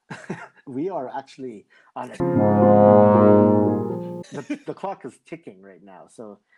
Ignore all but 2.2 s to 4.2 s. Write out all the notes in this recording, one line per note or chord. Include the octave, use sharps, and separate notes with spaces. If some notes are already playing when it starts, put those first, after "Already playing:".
Already playing: C#3 F3 C4 F4
G#2 C#3
F3 C4 F4
A#2
G3 A#3 F4 G#4
A#2
G3 A#3 F4 G#4
F3